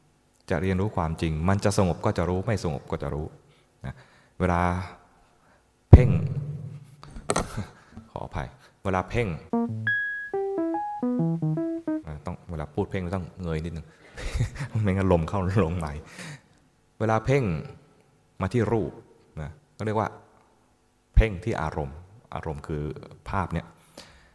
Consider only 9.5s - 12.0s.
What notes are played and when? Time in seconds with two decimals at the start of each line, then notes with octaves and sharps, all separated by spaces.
9.53 A#3
9.69 A2
9.87 G#6
10.34 G4
10.58 E4
10.74 G#5
11.03 B3
11.19 E3
11.42 D#3
11.57 E4
11.88 D#4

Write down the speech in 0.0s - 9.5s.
จะเรียนรู้ความจริง มันจะสงบก็จะรู้ไม่สงบก็จะรู้นะเวลาเพ่งขออภัยเวลาเพ่ง